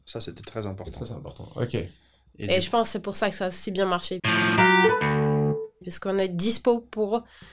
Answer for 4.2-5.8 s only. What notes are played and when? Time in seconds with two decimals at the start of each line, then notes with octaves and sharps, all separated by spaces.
4.25 A2 F3
4.58 F#3 F4 G4
4.84 A4 B4
5.01 D2